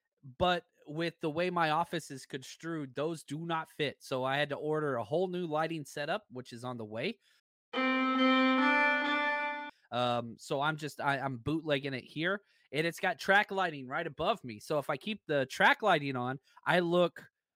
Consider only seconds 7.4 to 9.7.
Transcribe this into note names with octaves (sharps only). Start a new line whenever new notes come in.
C4
C4
D4
D4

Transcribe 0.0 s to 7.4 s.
but with the way my office is construed, those do not fit. So I had to order a whole new lighting setup, which is on the way.